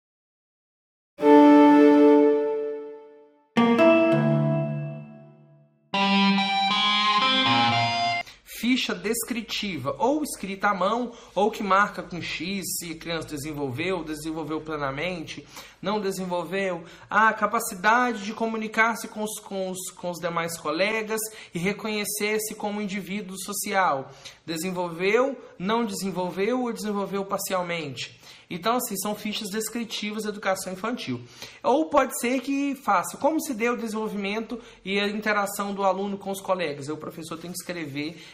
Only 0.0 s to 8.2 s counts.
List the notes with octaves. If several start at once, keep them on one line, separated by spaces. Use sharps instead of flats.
D4 A4
A#3
E4
D2
G3
G5
G#3
C4
A#2
F5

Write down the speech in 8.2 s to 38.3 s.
ficha descritiva, ou escrita à mão, ou que marca com X se a criança desenvolveu, desenvolveu plenamente, não desenvolveu, a capacidade de comunicar-se com os, com, os, com os demais colegas e reconhecer-se como indivíduo social. Desenvolveu, não desenvolveu ou desenvolveu parcialmente. Então, assim, são fichas descritivas da educação infantil. Ou pode ser que faça como se deu o desenvolvimento e a interação do aluno com os colegas. o professor tem que escrever.